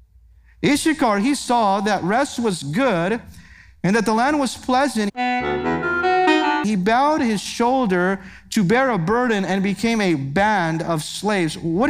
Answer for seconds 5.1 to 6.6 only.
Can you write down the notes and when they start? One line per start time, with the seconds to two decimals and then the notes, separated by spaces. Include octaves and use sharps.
5.17 B3
5.41 D2
5.63 E2
5.82 F4
6.03 F#4
6.27 D#4
6.43 D4